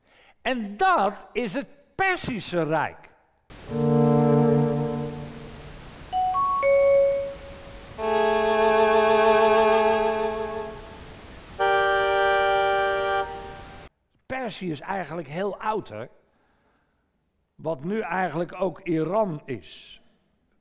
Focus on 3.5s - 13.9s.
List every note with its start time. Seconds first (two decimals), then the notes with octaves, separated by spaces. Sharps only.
3.70 D3 A#3
6.13 F#5
6.34 C#6
6.63 C#5
8.00 A3 G#4
11.60 G4 A#4 D5 G5